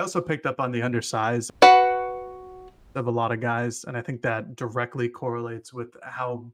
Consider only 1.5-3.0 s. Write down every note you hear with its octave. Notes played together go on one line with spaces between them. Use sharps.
F#4 B4 F#5